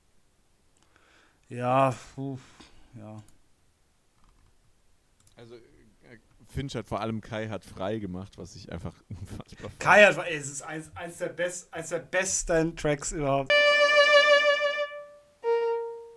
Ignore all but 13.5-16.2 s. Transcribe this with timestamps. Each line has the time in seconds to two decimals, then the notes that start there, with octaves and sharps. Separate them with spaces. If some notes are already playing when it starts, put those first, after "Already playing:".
Already playing: D5
15.44 A#4